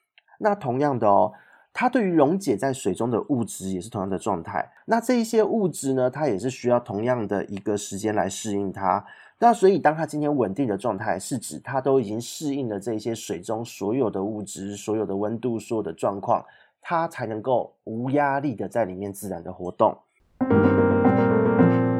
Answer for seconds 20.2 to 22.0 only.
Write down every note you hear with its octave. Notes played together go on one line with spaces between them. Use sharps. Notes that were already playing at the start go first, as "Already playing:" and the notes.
C4
G2 D#3 G3 A#3
C4
A#3
A#3
A#2 G3 C4
A#3
A3
A#3
A#2 F3 C4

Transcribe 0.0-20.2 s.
那同样的哦。它对于溶解在水中的物质也是同样的状态。那这一些物质呢，它也是需要同样的一个时间来适应它。那所以，当它今天稳定的状态，是指它都已经适应了这些水中所有的物质、所有的温度、所有的状况，它才能够无压力的在里面自然的活动。